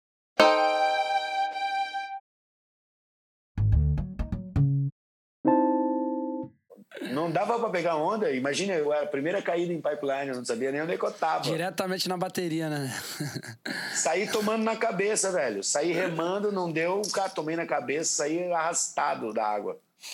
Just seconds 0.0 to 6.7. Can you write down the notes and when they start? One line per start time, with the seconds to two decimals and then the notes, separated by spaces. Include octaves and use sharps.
0.40 D#4 A4 C5 G5
1.53 G5
3.58 G#1
3.72 D2
3.98 F#3
4.19 D#4
4.32 F#3
4.56 C#3
5.45 C4 D#4 E4 C5 A5